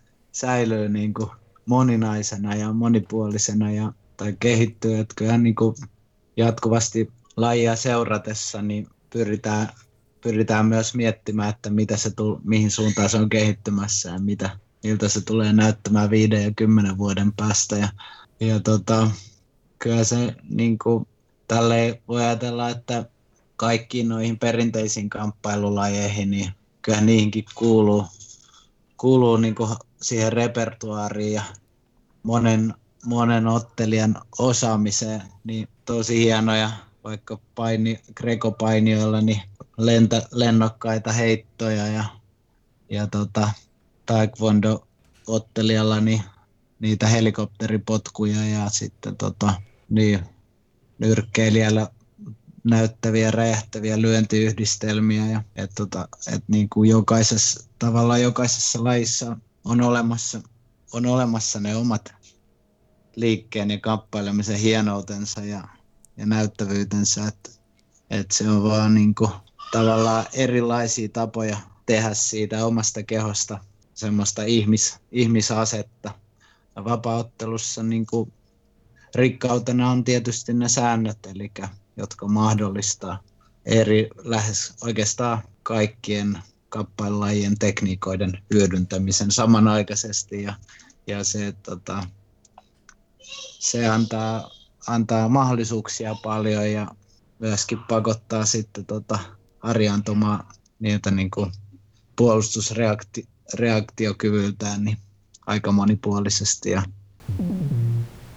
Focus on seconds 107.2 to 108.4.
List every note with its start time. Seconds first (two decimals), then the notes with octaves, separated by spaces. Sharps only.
107.29 F#2
107.39 F3
107.50 F#3
107.60 C#3
107.71 A#2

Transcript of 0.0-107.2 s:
säilyy niin kuin moninaisena ja monipuolisena ja, tai kehittyy, että kyllähän niin kuin jatkuvasti lajia seuratessa niin pyritään, pyritään myös miettimään, että mitä se tul, mihin suuntaan se on kehittymässä ja mitä, miltä se tulee näyttämään viiden ja kymmenen vuoden päästä. Ja, ja tota, kyllä se niin kuin, tälleen voi ajatella, että kaikkiin noihin perinteisiin kamppailulajeihin, niin kyllä niihinkin kuuluu, kuuluu niin kuin siihen repertuaariin ja monen, monen ottelijan osaamiseen, niin tosi hienoja vaikka paini, Greco-painijoilla niin lentä, lennokkaita heittoja ja, ja tota, Taekwondo-ottelijalla niin niitä helikopteripotkuja ja sitten tota, niin, nyrkkeilijällä näyttäviä, räjähtäviä lyöntiyhdistelmiä. Ja, et, tota, et niin kuin jokaisessa, tavallaan jokaisessa lajissa on olemassa, on olemassa ne omat liikkeen ja kamppailemisen hienoutensa ja, ja näyttävyytensä. Että et se on vaan niin kuin, tavallaan erilaisia tapoja tehdä siitä omasta kehosta semmoista ihmis, ihmisasetta. Ja vapauttelussa niin kuin, rikkautena on tietysti ne säännöt, eli jotka mahdollistaa eri lähes oikeastaan kaikkien kappalajien tekniikoiden hyödyntämisen samanaikaisesti ja, ja se, tota, se antaa, antaa mahdollisuuksia paljon ja myöskin pakottaa sitten tota, harjaantumaan niiltä niin kuin puolustusreaktiokyvyltään niin aika monipuolisesti ja